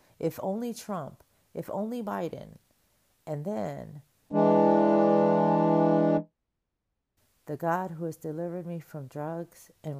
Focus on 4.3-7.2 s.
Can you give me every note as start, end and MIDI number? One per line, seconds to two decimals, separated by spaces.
4.32 6.17 52
4.32 6.17 56
4.32 6.17 62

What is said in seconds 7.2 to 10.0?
the God who has delivered me from drugs and